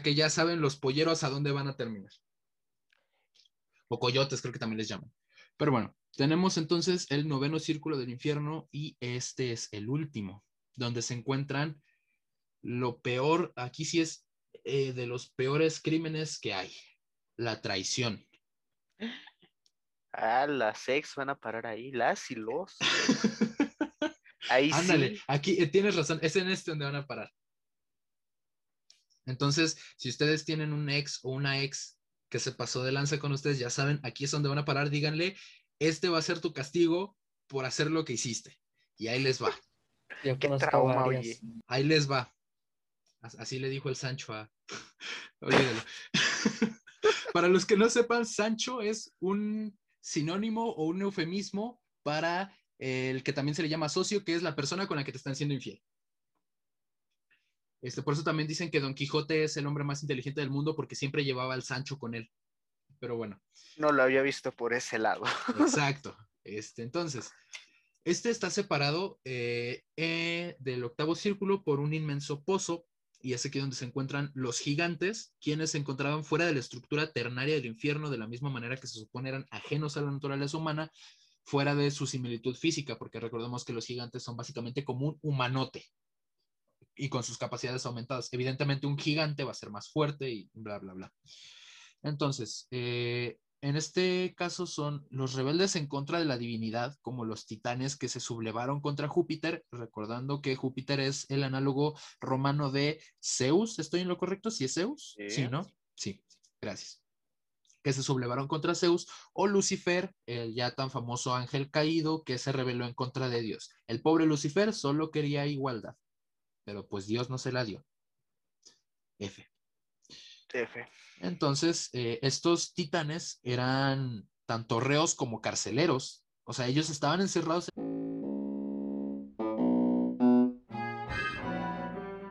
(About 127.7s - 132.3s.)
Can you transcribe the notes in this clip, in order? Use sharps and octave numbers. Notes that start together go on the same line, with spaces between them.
A1
C#2
A2
B1
B2
A#2 G#4
D#6 E6 G6 G#6 A#6 C7
A#1 G3 B3 E4 C#5 F#5
G3